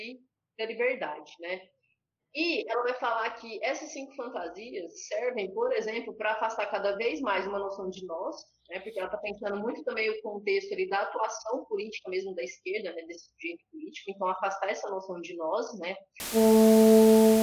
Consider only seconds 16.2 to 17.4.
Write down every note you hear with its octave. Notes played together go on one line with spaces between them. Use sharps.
A3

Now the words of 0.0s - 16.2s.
e da liberdade, né? E ela vai falar que essas cinco fantasias servem, por exemplo, para afastar cada vez mais uma noção de nós, né, porque ela está pensando muito também o contexto ali, da atuação política mesmo da esquerda, né, desse sujeito político, então afastar essa noção de nós, né,